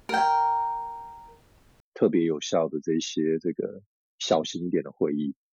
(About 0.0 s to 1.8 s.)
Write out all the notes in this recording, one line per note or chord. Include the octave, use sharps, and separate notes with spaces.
A#4 G5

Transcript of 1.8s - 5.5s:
特别有效的这些这个小型一点的会议，